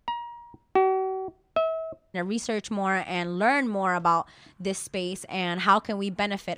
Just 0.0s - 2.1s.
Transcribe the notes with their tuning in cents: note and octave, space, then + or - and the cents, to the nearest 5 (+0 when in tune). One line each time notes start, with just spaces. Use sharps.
A#5 +30
F#4 +45
E5 -35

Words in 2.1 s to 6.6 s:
to research more and learn more about this space and how can we benefit